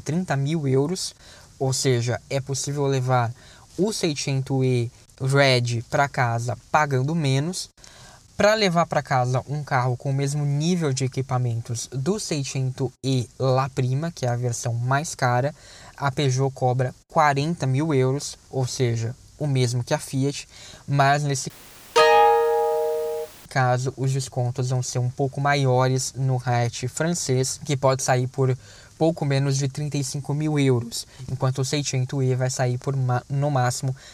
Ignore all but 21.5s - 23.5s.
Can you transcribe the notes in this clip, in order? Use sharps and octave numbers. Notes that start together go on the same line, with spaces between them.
A#4 D#5 G#5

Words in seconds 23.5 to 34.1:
caso os descontos vão ser um pouco maiores no hatch francês, que pode sair por pouco menos de 35 mil euros, enquanto o 600e vai sair por no máximo